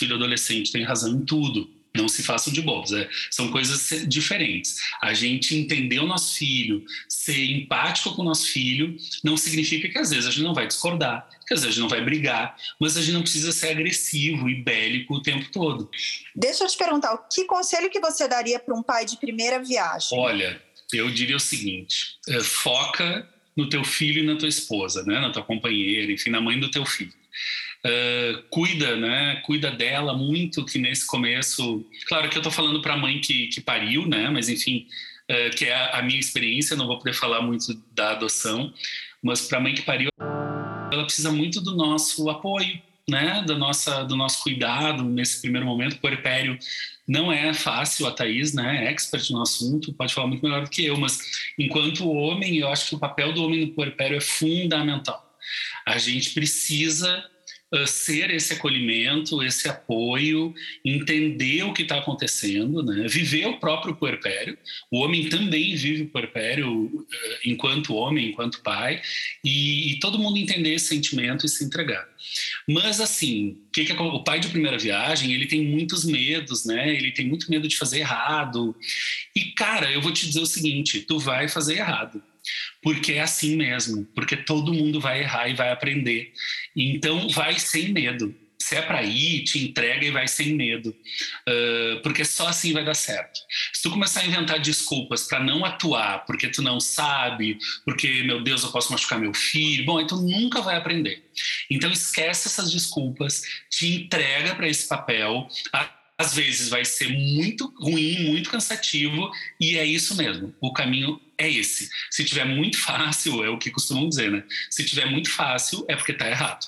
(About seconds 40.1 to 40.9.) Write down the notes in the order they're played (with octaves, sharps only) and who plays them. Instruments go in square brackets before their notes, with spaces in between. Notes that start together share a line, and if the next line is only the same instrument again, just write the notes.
[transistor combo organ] A2 E3 G3 D4 F4 [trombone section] D3